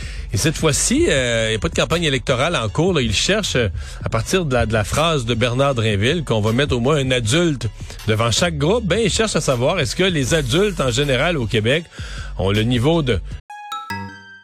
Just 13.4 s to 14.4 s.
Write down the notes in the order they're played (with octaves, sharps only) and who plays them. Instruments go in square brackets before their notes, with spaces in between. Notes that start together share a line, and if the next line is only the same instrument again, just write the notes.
[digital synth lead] G#5
[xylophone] E6
[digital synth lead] G2 [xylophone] A#5 G#6 B6
[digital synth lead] G6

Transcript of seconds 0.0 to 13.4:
Et cette fois-ci, euh, il n'y a pas de campagne électorale en cours. Là. Il cherche, euh, à partir de la, phrase de Bernard Drinville, qu'on va mettre au moins un adulte devant chaque groupe, ben, il cherche à savoir est-ce que les adultes en général au Québec ont le niveau de,